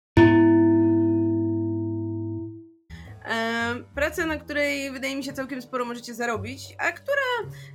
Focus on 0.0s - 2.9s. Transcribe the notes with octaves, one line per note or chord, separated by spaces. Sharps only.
G#2 B3 E4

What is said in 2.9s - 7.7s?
E, pracę, na której wydaje mi się całkiem sporo możecie zarobić, a która